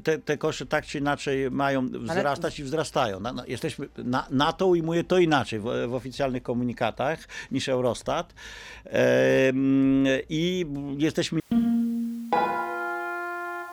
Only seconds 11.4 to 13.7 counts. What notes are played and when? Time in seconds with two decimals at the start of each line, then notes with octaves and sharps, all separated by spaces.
11.51 A#3
12.33 F4 B4 G#5 F6